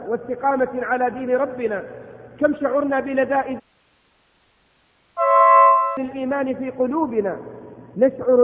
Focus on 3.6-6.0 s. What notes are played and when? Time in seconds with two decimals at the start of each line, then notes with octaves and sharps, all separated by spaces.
5.19 C#5 E5 C6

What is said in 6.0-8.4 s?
الإيمان في قلوبنا. نشعر